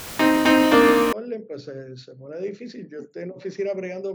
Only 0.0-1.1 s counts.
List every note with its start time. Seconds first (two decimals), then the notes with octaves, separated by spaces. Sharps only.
0.19 C4 D#4
0.45 C4 D#4
0.71 A#3 D4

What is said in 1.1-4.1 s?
orden, pues se, pone difícil. Yo estoy en oficina bregando